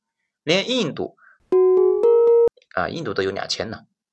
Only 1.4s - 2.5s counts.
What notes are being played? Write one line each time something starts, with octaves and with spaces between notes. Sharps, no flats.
F#4
G#4
A#4
A#4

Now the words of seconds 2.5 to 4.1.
啊，印度都有两千呢，